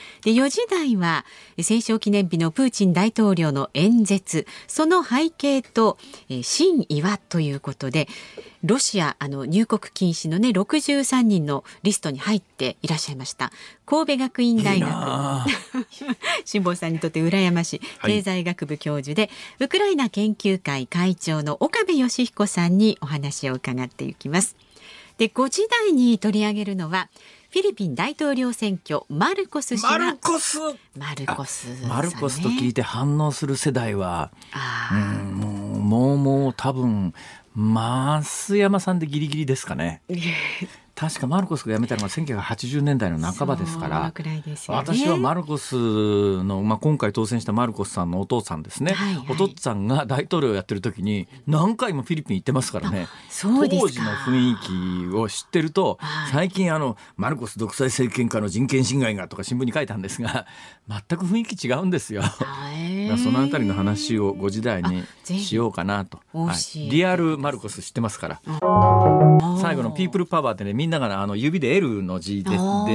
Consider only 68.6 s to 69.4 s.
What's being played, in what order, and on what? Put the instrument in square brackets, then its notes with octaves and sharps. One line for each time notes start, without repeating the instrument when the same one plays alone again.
[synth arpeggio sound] F#3 [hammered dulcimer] G#3
[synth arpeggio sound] G#2
[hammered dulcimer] F#3
[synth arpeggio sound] G#2
[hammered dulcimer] F#3
[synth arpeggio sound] D#3
D#3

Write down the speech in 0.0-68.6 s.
で、4時台は 戦勝記念日のプーチン大統領の演説、その背景と、えー、真意ということで、ロシアあの入国禁止のね63人のリストに入っていらっしゃいました。神戸学院大学。辛坊さんにとって羨ましい。経済学部教授で、はい、ウクライナ研究会会長の岡部義彦さんにお話を伺っていきます。で5時台に取り上げるのは フィリピン大統領選挙マルコス氏マルコス？マルコス、ね、マルコスと聞いて反応する世代はうんもうもう多分増山さんでギリギリですかね。確かマルコスが辞めたのが1980年代の半ばですから、ね、私はマルコスの、まあ、今回当選したマルコスさんのお父さんですね、はいはい、お父さんが大統領をやってる時に何回もフィリピン行ってますからね。当時の雰囲気を知ってると、はい、最近あのマルコス独裁政権下の人権侵害がとか新聞に書いたんですが全く雰囲気違うんですよ。まあそのあたりの話をご時代にしようかなと、はい、リアルマルコス知ってますから。